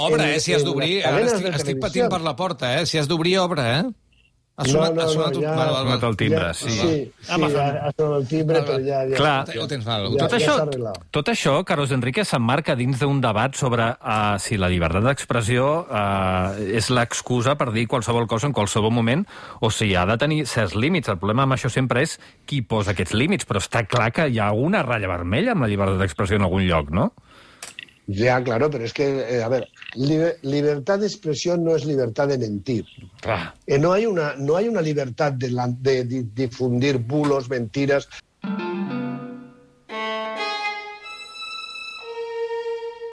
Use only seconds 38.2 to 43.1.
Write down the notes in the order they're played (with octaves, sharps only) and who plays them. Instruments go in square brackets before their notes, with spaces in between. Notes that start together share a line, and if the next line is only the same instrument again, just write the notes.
[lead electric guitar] G3 A3
F4 A5
G3
C#3 B3
[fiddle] A3
G#4
[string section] E6
A#4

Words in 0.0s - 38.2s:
Obre, en- eh, si has d'obrir... estic, estic patint per la porta, eh? Si has d'obrir, obre, eh? Ha No, sonat, no, ha sonat no, un... ja- Val, val, sonat val. el timbre, Ja- sí. Sí, sí, ha, ha sonado el timbre, Val, val. pero ya... ya Clar. Ho tens mal. Ja- Tot, ja això, tot això, Carlos Enrique, s'emmarca dins d'un debat sobre uh, si la llibertat d'expressió uh, és l'excusa per dir qualsevol cosa en qualsevol moment o si ha de tenir certs límits. El problema amb això sempre és qui posa aquests límits, però està clar que hi ha una ratlla vermella amb la llibertat d'expressió en algun lloc, no? Ya, claro, pero es que, eh, a ver, libe- libertad de expresión no es libertad de mentir. Eh, no, hay una, no hay una libertad de, la- de di- difundir bulos, mentiras,